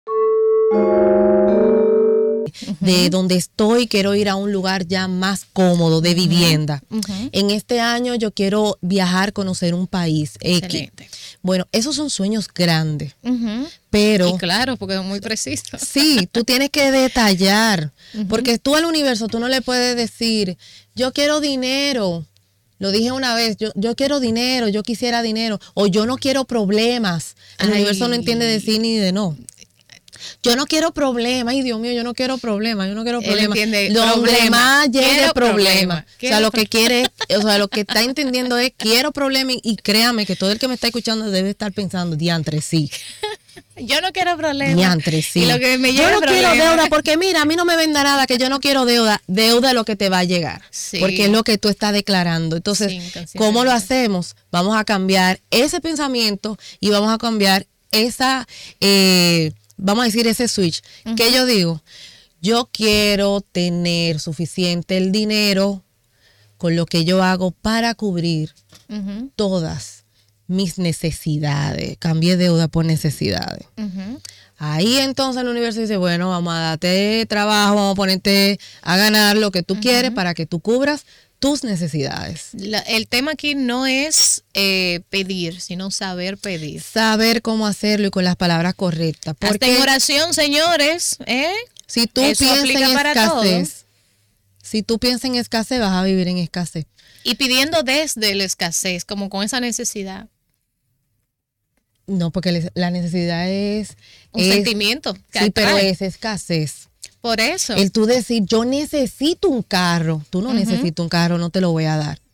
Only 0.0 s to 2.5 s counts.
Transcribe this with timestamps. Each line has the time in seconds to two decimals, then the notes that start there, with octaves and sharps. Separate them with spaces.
0.07 A4 C#6
0.71 G#3 F4 F#4 C5 D#5
1.47 A#3 G4 A4 D5